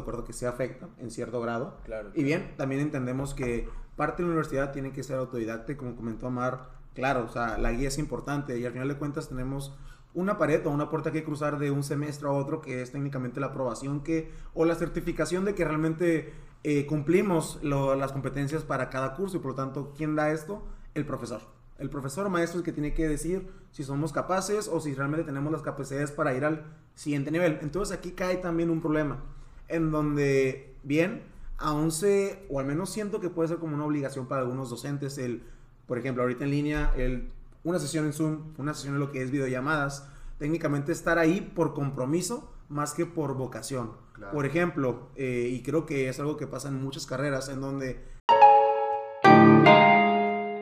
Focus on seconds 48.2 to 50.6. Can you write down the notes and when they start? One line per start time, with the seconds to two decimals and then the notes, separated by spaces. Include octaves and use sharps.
48.29 A4 C#5 A#5
48.42 G#5
49.24 A2 D3 F3 D#4 G4
49.66 G#3 G#4 F5 G5 A#5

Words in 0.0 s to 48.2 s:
acuerdo que se afecta en cierto grado. Claro. Y bien, también entendemos que parte de la universidad tiene que ser autodidacta, y como comentó Amar Claro, o sea, la guía es importante y al final de cuentas tenemos una pared o una puerta que cruzar de un semestre a otro que es técnicamente la aprobación que o la certificación de que realmente eh, cumplimos las competencias para cada curso y por lo tanto, ¿quién da esto? El profesor. El profesor maestro es el que tiene que decir si somos capaces o si realmente tenemos las capacidades para ir al siguiente nivel. Entonces aquí cae también un problema en donde, bien, aún se, o al menos siento que puede ser como una obligación para algunos docentes el, por ejemplo, ahorita en línea, el, una sesión en Zoom, una sesión en lo que es videollamadas, técnicamente estar ahí por compromiso más que por vocación. Por ejemplo, eh, y creo que es algo que pasa en muchas carreras, en donde